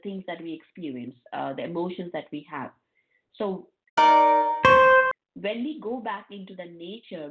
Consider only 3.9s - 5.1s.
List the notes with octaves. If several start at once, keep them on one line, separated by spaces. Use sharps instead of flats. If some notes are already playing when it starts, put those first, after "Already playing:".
D#4 A#4 D5
C5 C#6